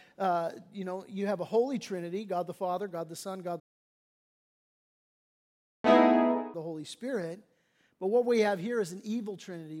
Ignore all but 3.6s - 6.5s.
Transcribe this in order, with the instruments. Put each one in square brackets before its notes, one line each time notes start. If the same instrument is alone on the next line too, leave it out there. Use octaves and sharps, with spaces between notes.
[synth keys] A3 B3 D#4 E4 G#4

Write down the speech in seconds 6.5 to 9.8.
the Holy Spirit. But what we have here is an evil Trinity.